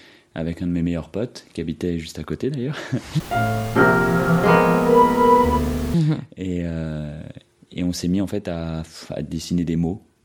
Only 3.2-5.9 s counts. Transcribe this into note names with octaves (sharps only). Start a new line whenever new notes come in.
A2 F5
A#1 C3 F3 A#4 F6
G#3 A#3 B3
A#4 B4 B5
D2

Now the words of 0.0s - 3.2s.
avec un de mes meilleurs potes, qui habitait juste à côté d'ailleurs.